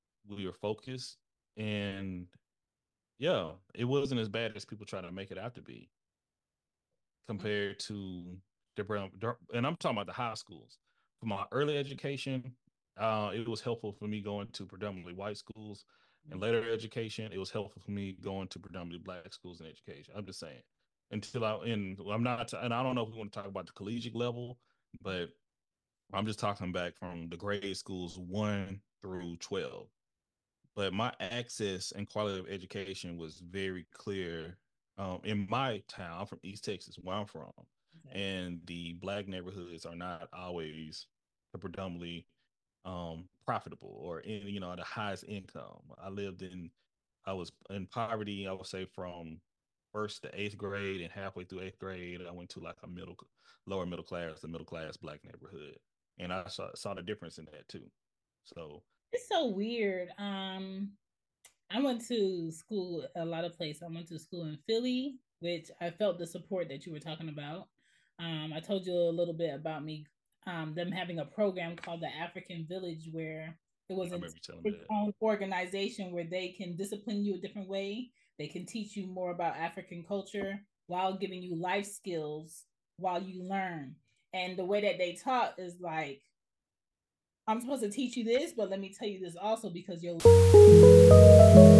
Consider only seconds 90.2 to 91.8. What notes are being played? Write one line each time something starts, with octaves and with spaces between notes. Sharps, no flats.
F#2 A#4
G#4
E3 G#3
B4
F#2 D#5
E5
E3 G#3 C#5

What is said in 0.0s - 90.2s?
we were focused, and yeah, it wasn't as bad as people try to make it out to be compared to the brown, and I'm talking about the high schools. For my early education, uh, it was helpful for me going to predominantly white schools. And later education, it was helpful for me going to predominantly black schools and education. I'm just saying. Until I and I'm not and I don't know if we want to talk about the collegiate level, but I'm just talking back from the grade schools one through twelve but my access and quality of education was very clear um, in my town. I'm from East Texas, where I'm from, okay. and the black neighborhoods are not always predominantly um, profitable or in you know the highest income. I lived in, I was in poverty. I would say from first to eighth grade and halfway through eighth grade, I went to like a middle, lower middle class, the middle class black neighborhood, and I saw saw the difference in that too. So it's so weird. Um, I went to school a lot of places. I went to school in Philly, which I felt the support that you were talking about. Um, I told you a little bit about me, um, them having a program called the African Village, where it was its own organization where they can discipline you a different way. They can teach you more about African culture while giving you life skills while you learn. And the way that they taught is like I'm supposed to teach you this, but let me tell you this also because you'll